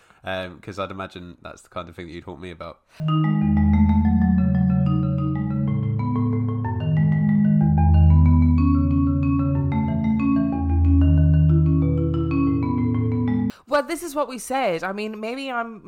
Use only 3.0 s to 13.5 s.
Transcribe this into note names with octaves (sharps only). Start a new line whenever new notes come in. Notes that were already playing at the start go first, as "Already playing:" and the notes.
Already playing: D#3
D#4
G#3
E2
G#3
A3
A3
F#3
F#3
C#3
F#3
C#3
D#4
C#3
D#4
G#3
C#3
A2
A2
B3
A2
A2
A2
F#2
D#3
G#3
G#3
G#3
D#3
E2
E2
D#3
B3
B3
B3
C#4
C#3
C#4
C#3
C#4
C#3
F#2
A3
E3
A3
C#4
E3
E2
E2
C#4
D#3
D#3
D#3
E4
C#4
B2
E4
E4
C#4
A2
B3
A2
A2
B3
G#3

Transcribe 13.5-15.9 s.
Well, this is what we said. I mean, maybe I'm.